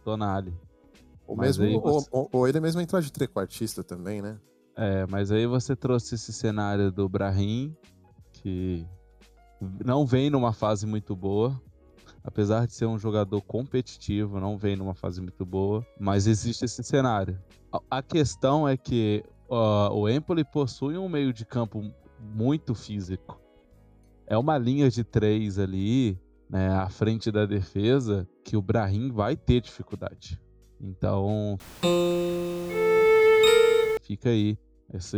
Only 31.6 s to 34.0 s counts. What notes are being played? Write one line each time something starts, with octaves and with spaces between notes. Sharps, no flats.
F3
A4
A#4 D#6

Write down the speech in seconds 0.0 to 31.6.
Tonali. Ou, mesmo, você... ou, ou, ele mesmo entrar de trequartista também, né? É, mas aí você trouxe esse cenário do Brahim, que não vem numa fase muito boa. Apesar de ser um jogador competitivo, não vem numa fase muito boa. Mas existe esse cenário. A questão é que uh, o Empoli possui um meio de campo muito físico. É uma linha de três ali né, à frente da defesa, que o Brahim vai ter dificuldade. Então